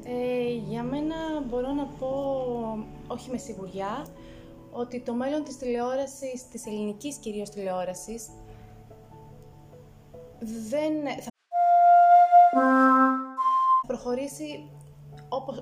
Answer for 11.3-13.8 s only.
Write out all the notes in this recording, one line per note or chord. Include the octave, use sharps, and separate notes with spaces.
F5
C4
C6